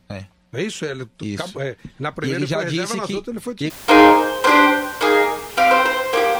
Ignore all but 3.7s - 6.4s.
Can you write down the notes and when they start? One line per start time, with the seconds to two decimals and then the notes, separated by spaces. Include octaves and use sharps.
3.88 A#3 D#4 G#4 C5
4.44 A#3 C5
4.47 D4 G4
5.01 A#3 D#4 G#4
5.57 C4 G4 F5
5.71 C5
5.86 C5
6.13 A#3 D4 G4 C5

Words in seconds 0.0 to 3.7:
É. É isso? Ele, Isso. É, na primeira ele já ele foi reserva, disse nas que outras ele foi ele